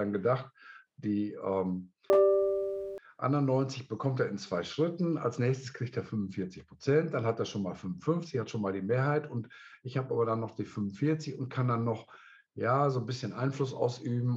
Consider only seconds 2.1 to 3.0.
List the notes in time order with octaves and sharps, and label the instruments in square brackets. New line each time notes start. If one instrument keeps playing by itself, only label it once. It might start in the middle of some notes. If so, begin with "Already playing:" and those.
Already playing: [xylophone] G4 D5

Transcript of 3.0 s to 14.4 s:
anderen 90 bekommt er in zwei Schritten. Als nächstes kriegt er 45 Prozent. Dann hat er schon mal 55, hat schon mal die Mehrheit. Und ich habe aber dann noch die 45 und kann dann noch ja, so ein bisschen Einfluss ausüben.